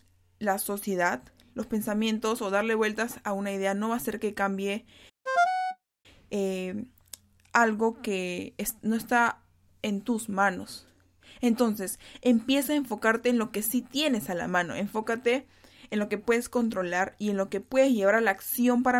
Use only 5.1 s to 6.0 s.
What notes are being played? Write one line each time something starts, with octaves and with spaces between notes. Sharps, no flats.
C5
F5
F#5